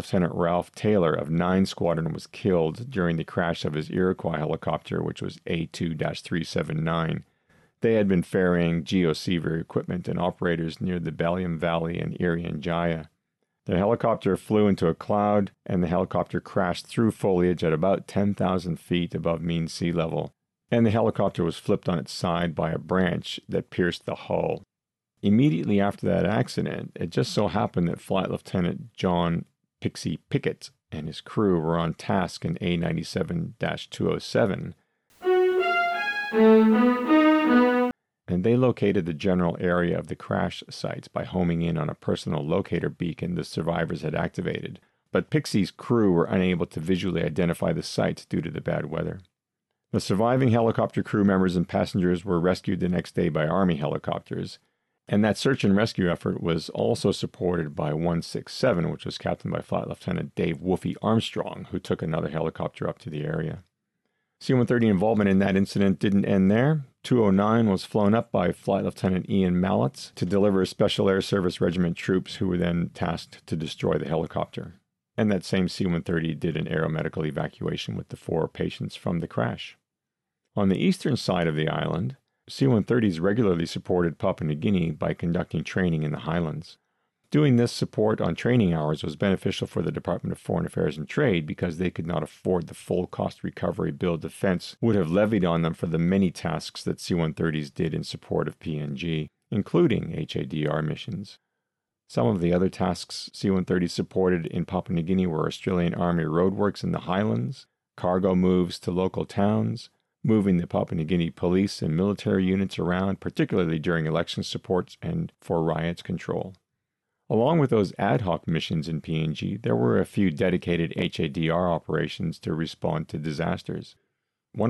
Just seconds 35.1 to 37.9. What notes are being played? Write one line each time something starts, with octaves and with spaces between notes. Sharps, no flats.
F#4
F5
G#5
A3
B3
D#4
B3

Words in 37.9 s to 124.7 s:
and they located the general area of the crash sites by homing in on a personal locator beacon the survivors had activated but Pixie's crew were unable to visually identify the site due to the bad weather. The surviving helicopter crew members and passengers were rescued the next day by Army helicopters, and that search and rescue effort was also supported by 167, which was captained by Flight Lieutenant Dave Woofy Armstrong, who took another helicopter up to the area. C 130 involvement in that incident didn't end there. 209 was flown up by Flight Lieutenant Ian Mallett to deliver Special Air Service Regiment troops who were then tasked to destroy the helicopter and that same C 130 did an aeromedical evacuation with the four patients from the crash. On the eastern side of the island, C 130s regularly supported Papua New Guinea by conducting training in the highlands. Doing this support on training hours was beneficial for the Department of Foreign Affairs and Trade because they could not afford the full cost recovery bill defense would have levied on them for the many tasks that C 130s did in support of PNG, including HADR missions. Some of the other tasks C 130s supported in Papua New Guinea were Australian Army roadworks in the highlands, cargo moves to local towns, moving the Papua New Guinea police and military units around, particularly during election supports and for riots control. Along with those ad hoc missions in PNG, there were a few dedicated HADR operations to respond to disasters. One